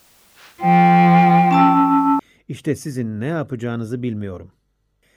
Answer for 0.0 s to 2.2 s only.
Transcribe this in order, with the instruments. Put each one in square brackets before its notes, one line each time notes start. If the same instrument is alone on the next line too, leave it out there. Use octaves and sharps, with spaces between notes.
[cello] F3 [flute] G5
[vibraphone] C#4 A5 E6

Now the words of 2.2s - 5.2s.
İşte sizin ne yapacağınızı bilmiyorum.